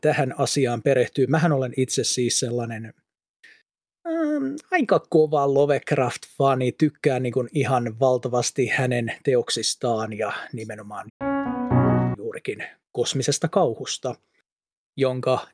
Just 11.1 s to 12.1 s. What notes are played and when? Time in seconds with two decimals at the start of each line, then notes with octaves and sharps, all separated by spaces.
11.21 C#4
11.46 B3
11.70 B1 B2 F#3 C#4
11.83 G#4
11.89 F#4